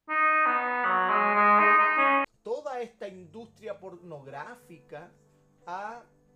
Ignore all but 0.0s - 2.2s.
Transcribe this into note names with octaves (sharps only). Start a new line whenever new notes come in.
D#4
B3
F#3
G#3
G#3
D#4
D#4
C#4